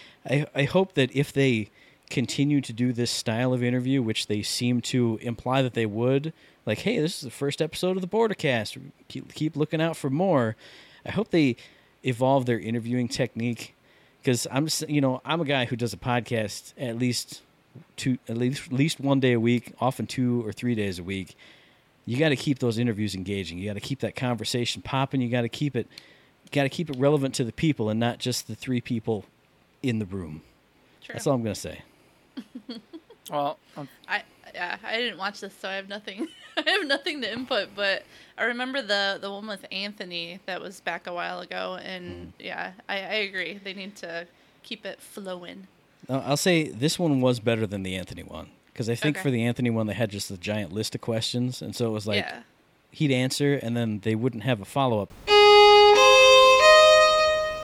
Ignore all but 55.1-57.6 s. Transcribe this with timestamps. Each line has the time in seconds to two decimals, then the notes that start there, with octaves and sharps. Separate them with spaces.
55.28 G#4
55.95 C5
56.61 D#5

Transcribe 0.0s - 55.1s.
I I hope that if they continue to do this style of interview, which they seem to imply that they would, like, hey, this is the first episode of the Bordercast. Keep keep looking out for more. I hope they evolve their interviewing technique because I'm just, you know I'm a guy who does a podcast at least two at least at least one day a week, often two or three days a week you got to keep those interviews engaging. You got to keep that conversation popping. You got to keep it, got to keep it relevant to the people and not just the three people in the room. True. That's all I'm gonna say. Well, um, I yeah, I didn't watch this, so I have nothing. I have nothing to input. But I remember the the one with Anthony that was back a while ago, and yeah, I, I agree. They need to keep it flowing. I'll say this one was better than the Anthony one because I think Okay. for the Anthony one they had just a giant list of questions, and so it was like yeah, he'd answer and then they wouldn't have a follow up.